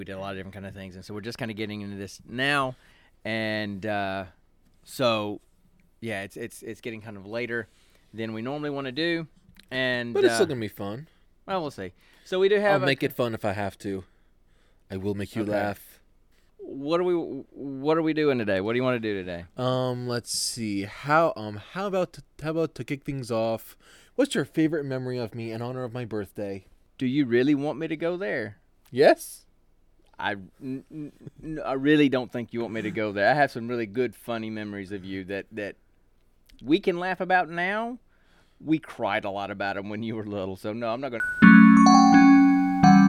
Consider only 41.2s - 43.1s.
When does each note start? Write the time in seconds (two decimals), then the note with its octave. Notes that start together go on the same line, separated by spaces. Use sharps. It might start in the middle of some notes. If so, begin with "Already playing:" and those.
Already playing: F#6
41.42 F#3 A3 C#4
41.77 C#6
41.86 F#5
41.94 G5
42.12 F#3 C#4
42.83 E3 G3 C#4 F#5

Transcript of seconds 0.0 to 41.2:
We did a lot of different kind of things, and so we're just kind of getting into this now, and uh, so yeah, it's it's it's getting kind of later than we normally want to do, and but it's uh, still gonna be fun. well, we'll see. So we do have I'll a- make it fun if I have to. I will make you Okay. laugh. What are we What are we doing today? What do you want to do today? Um, let's see. How um how about to, how about to kick things off? What's your favorite memory of me in honor of my birthday? Do you really want me to go there? Yes. I, n- n- I really don't think you want me to go there. I have some really good, funny memories of you that, that we can laugh about now. We cried a lot about them when you were little, so no, I'm not going